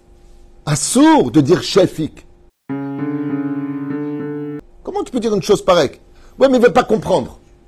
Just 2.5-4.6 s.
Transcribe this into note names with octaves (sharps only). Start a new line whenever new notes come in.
C#3
D3
C#3
D3
D3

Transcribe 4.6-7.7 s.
Comment tu peux dire une chose pareille? Oui, mais il ne veut pas comprendre.